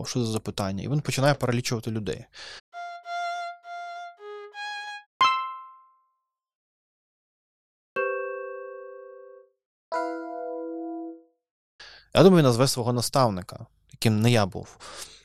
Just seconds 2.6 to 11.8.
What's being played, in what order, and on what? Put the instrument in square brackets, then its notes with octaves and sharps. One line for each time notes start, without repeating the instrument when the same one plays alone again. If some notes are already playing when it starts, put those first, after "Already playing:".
[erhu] F5
F5
F5
G#4
G#5
[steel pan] C6 E6
[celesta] G4 B4 C5 C#6 G6 E7
[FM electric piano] E4 B4 F5